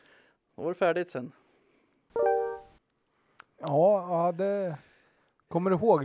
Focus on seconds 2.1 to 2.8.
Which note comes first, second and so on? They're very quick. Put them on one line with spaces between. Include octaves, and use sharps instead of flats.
A#4 D5 G4 G5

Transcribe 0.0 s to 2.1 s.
då var det färdigt sen.